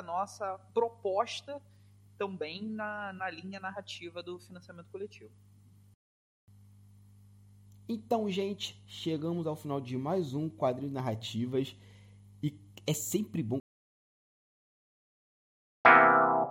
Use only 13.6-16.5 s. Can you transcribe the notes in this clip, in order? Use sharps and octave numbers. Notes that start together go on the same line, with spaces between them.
C3 E3 A#3 B3